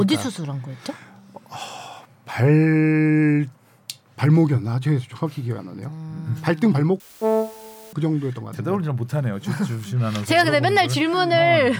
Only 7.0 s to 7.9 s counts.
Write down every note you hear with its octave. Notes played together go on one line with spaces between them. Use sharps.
A3